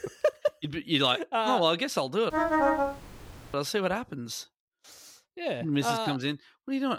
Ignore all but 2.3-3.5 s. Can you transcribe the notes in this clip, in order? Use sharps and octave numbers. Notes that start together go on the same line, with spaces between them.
D#4
E4
D#4
C#4
D#4
C#4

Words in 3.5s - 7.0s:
I'll see what happens. Yeah. Mrs. Uh, comes in. What are you doing?